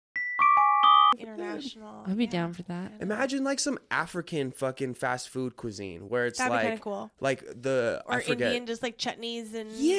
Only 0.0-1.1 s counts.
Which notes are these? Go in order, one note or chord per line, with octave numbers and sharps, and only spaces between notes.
B6
C#6 D6 D7
G#5 D7
D6 D#6 G7